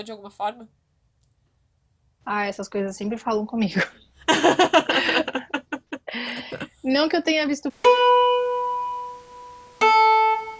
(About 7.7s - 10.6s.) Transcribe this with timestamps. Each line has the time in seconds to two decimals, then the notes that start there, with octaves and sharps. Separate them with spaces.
7.84 B4
9.81 A4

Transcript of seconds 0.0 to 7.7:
de alguma forma? Ah, essas coisas sempre falam comigo. Não que eu tenha visto